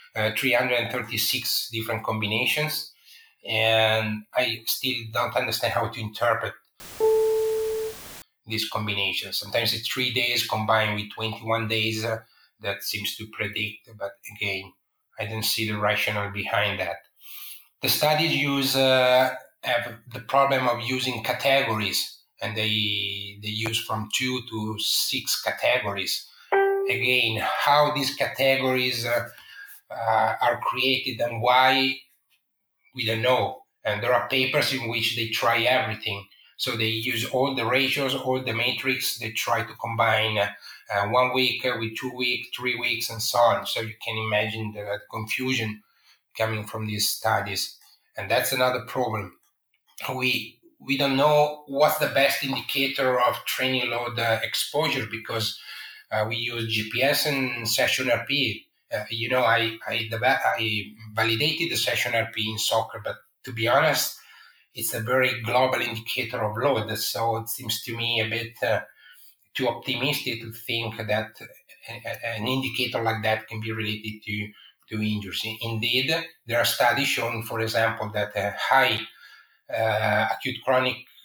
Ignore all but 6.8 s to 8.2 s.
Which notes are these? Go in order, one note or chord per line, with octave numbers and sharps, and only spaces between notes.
A4